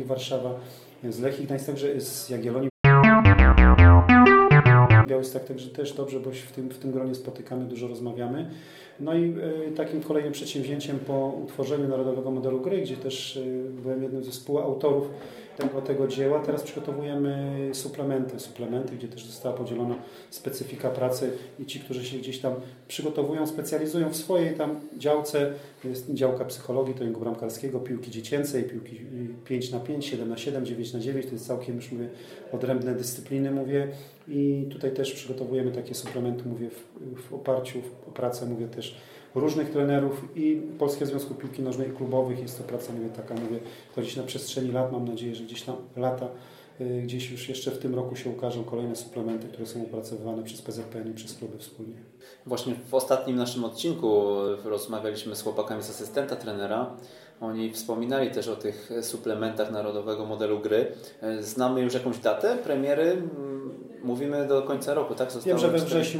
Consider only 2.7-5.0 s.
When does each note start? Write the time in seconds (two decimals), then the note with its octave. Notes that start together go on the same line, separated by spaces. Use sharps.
2.84 C#3
3.04 A3
3.25 G2
3.38 C2
3.58 B1
3.78 F2
4.09 B3
4.26 G4
4.51 D3
4.66 B2
4.90 A2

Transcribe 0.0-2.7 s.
Warszawa, z Lechii Gdańsk, także z Jagiellonii